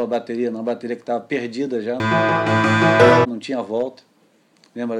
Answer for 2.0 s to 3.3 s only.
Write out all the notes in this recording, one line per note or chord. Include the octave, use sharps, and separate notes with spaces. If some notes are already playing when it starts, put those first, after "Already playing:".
Already playing: A2
E3
E3
A2
A2
E3
B2 B4 E5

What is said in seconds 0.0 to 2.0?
a bateria, numa bateria que estava perdida já,